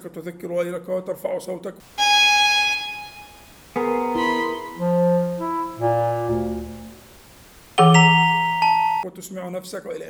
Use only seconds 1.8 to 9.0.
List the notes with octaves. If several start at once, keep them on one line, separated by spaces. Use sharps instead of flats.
G#5
B3 G#4 A#4 C5
E4 B5 C6
F3
E4
A#2
D2
E3 G#4 F#5 G7
A#5 B6 F7
A5